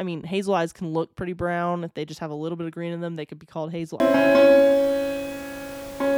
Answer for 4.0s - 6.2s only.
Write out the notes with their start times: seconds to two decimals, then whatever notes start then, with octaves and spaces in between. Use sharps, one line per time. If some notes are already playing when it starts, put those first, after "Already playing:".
Already playing: C4 C#4 E4
4.14 C#4
4.35 C#4
6.00 C#4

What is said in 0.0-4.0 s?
I mean, hazel eyes can look pretty brown if they just have a little bit of green in them. They could be called hazel.